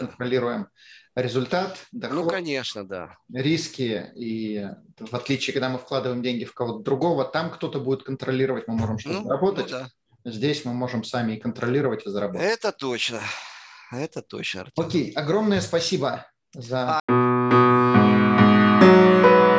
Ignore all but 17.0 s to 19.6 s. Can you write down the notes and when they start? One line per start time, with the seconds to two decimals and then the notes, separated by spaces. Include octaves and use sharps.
17.08 B2
17.51 B2
17.94 G#2
18.38 G#2
18.81 F#3
19.24 B4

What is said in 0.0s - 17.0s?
контролируем результат, доход, ну, конечно, да. риски. И в отличие, когда мы вкладываем деньги в кого-то другого, там кто-то будет контролировать, мы можем что-то ну, заработать. Ну, да. Здесь мы можем сами и контролировать, и заработать. Это точно. Это точно. Артем. Окей, огромное спасибо за...